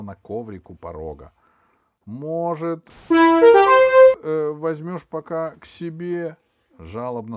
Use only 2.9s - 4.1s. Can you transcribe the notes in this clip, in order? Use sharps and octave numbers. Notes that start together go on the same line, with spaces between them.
E4
A#4
G4
C5
C5